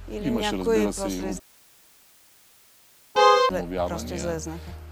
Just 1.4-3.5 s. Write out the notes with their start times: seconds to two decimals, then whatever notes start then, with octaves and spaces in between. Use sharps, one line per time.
3.16 G#4 B4 C5 C6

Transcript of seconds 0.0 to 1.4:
Или Имаше, разбира се.